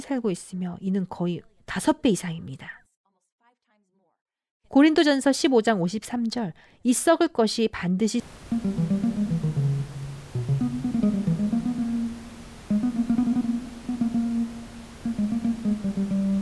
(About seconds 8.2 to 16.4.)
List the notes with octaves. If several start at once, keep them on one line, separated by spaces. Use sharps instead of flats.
A#3
G3
E3
G3
A#3
G#3
E3
D#3
C#3
B2
C#3
B3
B3
A#3
G#3
G3
E3
G#3
A#3
B3
A#3
G#3
B3
A#3
A#3
B3
A#3
B3
A#3
B3
A#3
A#3
A#3
G#3
A#3
A#3
G#3
G3
G3
G3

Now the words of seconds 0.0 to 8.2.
살고 있으며 이는 거의 5배 이상입니다. 고린도전서 15장 53절 이 썩을 것이 반드시